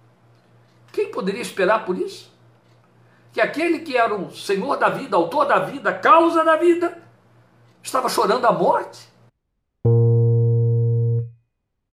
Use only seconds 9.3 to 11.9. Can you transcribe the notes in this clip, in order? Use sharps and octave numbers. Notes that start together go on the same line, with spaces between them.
A#2 A#4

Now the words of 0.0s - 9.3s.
Quem poderia esperar por isso? Que aquele que era o Senhor da vida, autor da vida, causa da vida, estava chorando a morte,